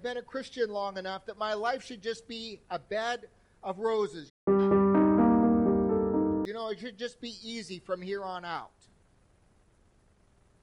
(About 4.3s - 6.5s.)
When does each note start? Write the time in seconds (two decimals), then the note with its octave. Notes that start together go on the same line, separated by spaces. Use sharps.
4.47 G3
4.71 G3
4.94 D#4
5.18 A#3
5.42 A#3
5.66 G3
5.89 A4
6.14 D#4